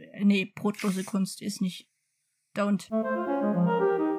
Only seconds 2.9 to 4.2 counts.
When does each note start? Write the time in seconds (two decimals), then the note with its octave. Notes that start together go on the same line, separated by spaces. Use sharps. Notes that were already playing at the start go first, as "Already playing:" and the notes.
2.92 A3
3.04 C5
3.16 F4
3.27 C#4
3.42 G#3
3.54 F3
3.67 A#4
3.80 G4
3.98 D#4